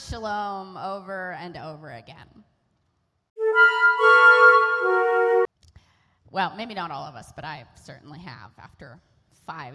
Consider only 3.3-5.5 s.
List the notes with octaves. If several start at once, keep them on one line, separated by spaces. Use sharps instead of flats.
A4
A#5 B5 F6
A4 B4 C#6 F6
F#4 A#4